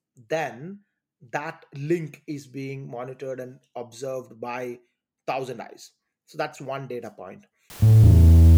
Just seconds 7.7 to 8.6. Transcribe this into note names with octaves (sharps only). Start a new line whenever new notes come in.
A2
E2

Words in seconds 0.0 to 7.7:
then that link is being monitored and observed by ThousandEyes. So that's one data point.